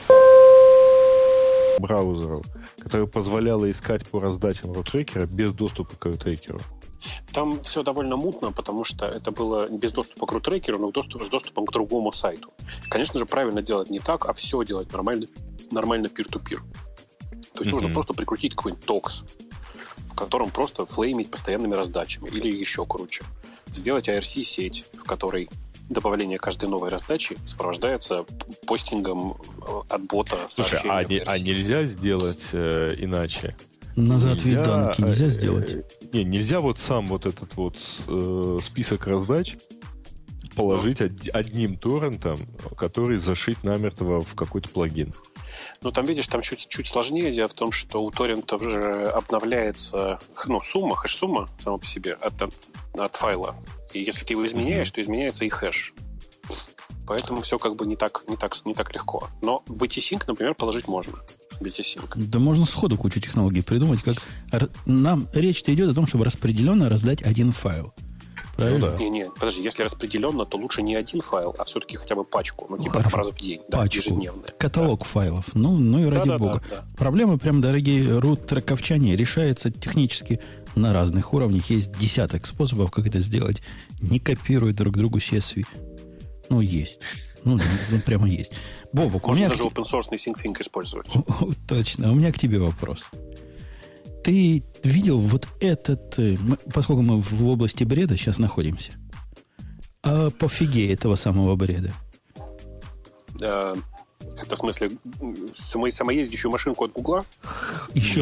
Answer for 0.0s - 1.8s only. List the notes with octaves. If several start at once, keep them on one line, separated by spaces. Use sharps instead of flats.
C5